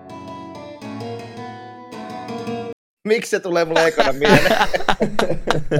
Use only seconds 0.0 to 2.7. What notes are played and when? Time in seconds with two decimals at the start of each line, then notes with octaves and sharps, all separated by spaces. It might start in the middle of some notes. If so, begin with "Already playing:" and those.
Already playing: F#2 C#3 F#3 A3
0.09 E4
0.28 E4
0.55 D4
0.82 A2 F#3 A3 C#4
1.00 A#3
1.19 A#3
1.37 B3
1.92 F#2 D3 F#3 A3 B3
2.10 B3
2.28 A#3
2.38 B3
2.47 A#3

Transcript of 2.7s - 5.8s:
miksi se tulee mulle ekana mieleen?